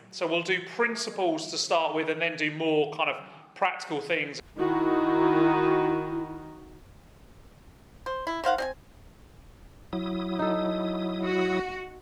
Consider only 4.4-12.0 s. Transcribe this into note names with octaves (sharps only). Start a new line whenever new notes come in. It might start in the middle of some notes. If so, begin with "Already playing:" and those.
D#3 D#4 E4 F#4
C5
E4
D#3 C5 F5 F#5
C4 D#5 G#5
F#3 E4 D#6
D#4 A4
F#4